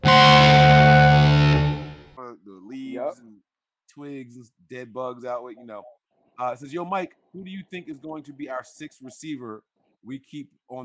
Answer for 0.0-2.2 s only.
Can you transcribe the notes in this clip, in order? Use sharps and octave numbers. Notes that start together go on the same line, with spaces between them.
D2 C5 F#5 C6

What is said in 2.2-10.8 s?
the, the leaves Yup. and twigs and dead bugs out with, you know. Uh, it says, Yo, Mike, who do you think is going to be our sixth receiver we keep on